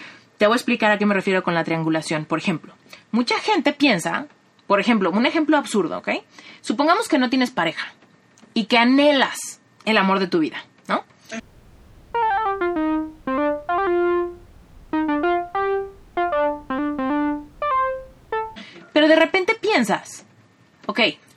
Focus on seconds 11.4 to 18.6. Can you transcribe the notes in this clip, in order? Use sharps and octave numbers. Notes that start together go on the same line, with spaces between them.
A#4
A4
G4
A4
G4
F4
D#4
C4
D4
F4
G4
F4
D#4
D4
F4
G4
F4
D4
C4
D4
C4
D4
D5
C5
A4